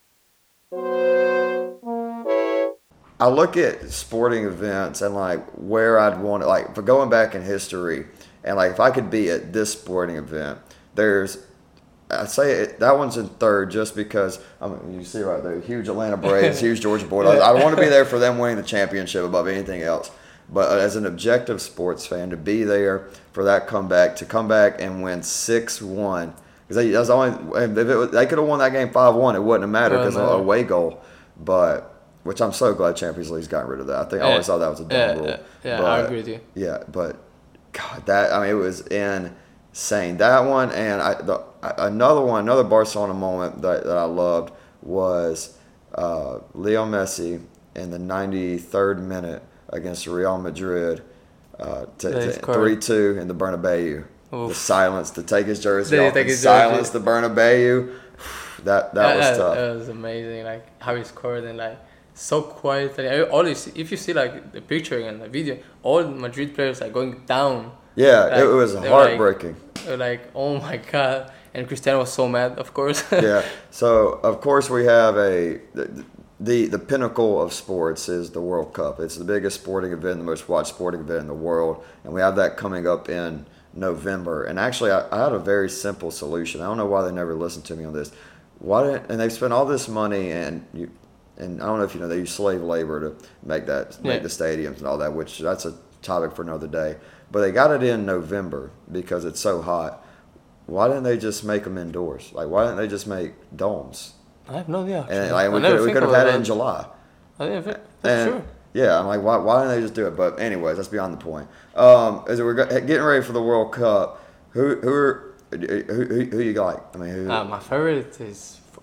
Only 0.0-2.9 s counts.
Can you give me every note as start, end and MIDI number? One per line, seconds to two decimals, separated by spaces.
0.73 1.74 54
0.73 1.74 59
0.73 1.74 66
0.73 1.74 72
1.84 2.20 58
2.24 2.67 64
2.24 2.67 67
2.24 2.67 69
2.24 2.67 71
2.24 2.67 73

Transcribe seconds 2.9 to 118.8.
I look at sporting events and like where I'd want it. like for going back in history and like if I could be at this sporting event, there's I say it, that one's in third just because I mean you see right there, huge Atlanta Braves, huge Georgia Bulldogs. I want to be there for them winning the championship above anything else. But as an objective sports fan, to be there for that comeback, to come back and win six one, because that's only if it was, they could have won that game five one, it wouldn't have mattered because of a away goal. But which I'm so glad Champions League's gotten rid of that. I think I Yeah. always thought that was a dumb Yeah, rule. yeah, yeah, I But- agree with you. yeah, but God, that I mean, it was insane. That one and I, the, another one, another Barcelona moment that, that I loved was uh, Leo Messi in the 93rd minute against Real Madrid, uh, to, Yeah, he to scored. three two in the Bernabeu. The silence to take his jersey Did off take his jersey? silence the Bernabeu. That that was tough. That was amazing. Like how he scored and like so quiet. Like, I- all you see, if you see like the picture and the video, all Madrid players are going down. yeah, like, it was were like- heartbreaking. Like, oh my god. And Cristiano was so mad, of course. yeah. So of course we have a the, the pinnacle of sports is the World Cup. It's the biggest sporting event, the most watched sporting event in the world, and we have that coming up in November. And actually, I, I had a very simple solution. I don't know why they never listened to me on this. Why didn't and they've spent all this money and you. And I don't know if you know they use slave labor to make that make Yeah. the stadiums and all that, which that's a topic for another day. But they got it in November because it's so hot. Why didn't they just make them indoors? Like, why didn't they just make domes? I have no idea. And actually. like, I we never could we could have about had it in. July. I didn't think, And sure. yeah, I'm like, why, why didn't they just do it? But anyways, that's beyond the point. Um, as we're getting ready for the World Cup, who who are who, who, who you like? I mean, who? Uh, my favorite is